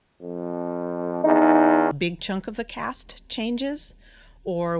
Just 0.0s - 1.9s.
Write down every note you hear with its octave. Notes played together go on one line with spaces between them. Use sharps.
F2
E2 D#4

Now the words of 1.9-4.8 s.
big chunk of the cast changes or